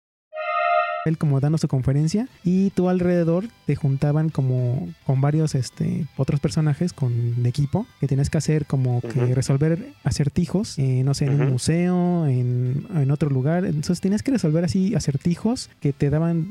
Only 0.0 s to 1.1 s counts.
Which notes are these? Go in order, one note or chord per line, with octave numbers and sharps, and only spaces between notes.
D#5 F5 E6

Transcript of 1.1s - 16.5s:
él como dando su conferencia, y tú alrededor te juntaban como con varios este, otros personajes con equipo, que tienes que hacer como que resolver acertijos, eh, no sé, en un museo, en, en otro lugar, entonces tienes que resolver así acertijos que te daban,